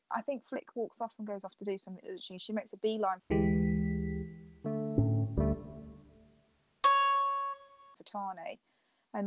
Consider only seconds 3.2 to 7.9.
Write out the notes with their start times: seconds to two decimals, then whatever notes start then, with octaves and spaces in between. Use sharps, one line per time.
3.30 D2 E3 G#3 G4 B6
4.65 D3 A3
4.98 A2 C#4
5.37 D2 G3 A3
6.84 C#5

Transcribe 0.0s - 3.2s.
I think Flick walks off and goes off to do something. Doesn't she? She makes a beeline